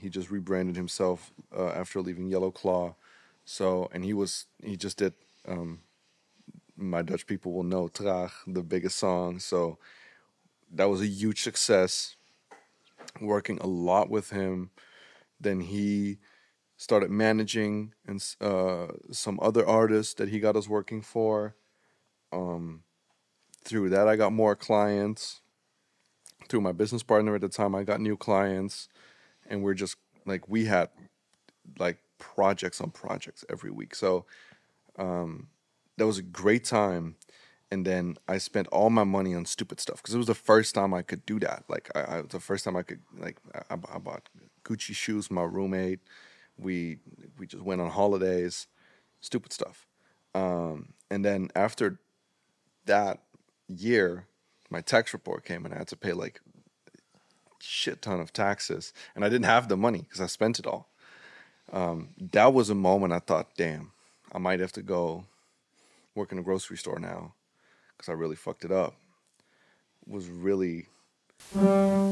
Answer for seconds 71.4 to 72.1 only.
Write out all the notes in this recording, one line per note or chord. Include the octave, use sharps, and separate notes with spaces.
G3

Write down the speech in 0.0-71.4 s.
He just rebranded himself uh, after leaving Yellow Claw. So, and he was he just did. Um, my Dutch people will know Traag, the biggest song. So that was a huge success. Working a lot with him. Then he started managing and uh, some other artists that he got us working for. Um, through that, I got more clients. Through my business partner at the time, I got new clients, and we're just like we had like projects on projects every week. So um, that was a great time. And then I spent all my money on stupid stuff because it was the first time I could do that. Like I, I the first time I could like I, I bought Gucci shoes. My roommate, we we just went on holidays, stupid stuff. Um, and then after that year, my tax report came and I had to pay like shit ton of taxes, and I didn't have the money because I spent it all. Um, that was a moment I thought, damn, I might have to go work in a grocery store now because I really fucked it up. It was really